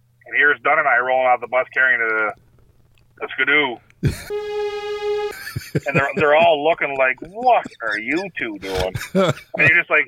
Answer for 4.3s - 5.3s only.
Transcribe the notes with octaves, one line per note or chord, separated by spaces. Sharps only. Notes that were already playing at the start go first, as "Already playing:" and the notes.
Already playing: G#4
G#4